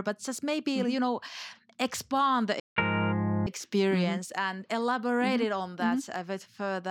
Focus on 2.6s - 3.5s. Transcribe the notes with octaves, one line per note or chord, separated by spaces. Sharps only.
G#2 F3 G#3 A#4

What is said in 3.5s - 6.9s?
experience and elaborate mm-hmm. it on that mm-hmm. a bit further.